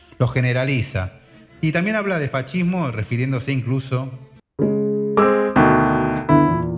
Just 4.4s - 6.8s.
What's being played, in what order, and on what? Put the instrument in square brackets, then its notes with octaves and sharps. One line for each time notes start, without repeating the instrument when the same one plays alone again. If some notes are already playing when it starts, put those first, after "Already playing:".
[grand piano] C#3 G#3
[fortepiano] G#3 C4 [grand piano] D6 E6
[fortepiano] D2 B2 D#3
[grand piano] D2 D3 B3 [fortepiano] E4
[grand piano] E2 A#2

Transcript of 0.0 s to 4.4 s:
Lo generaliza. Y también habla de fascismo refiriéndose incluso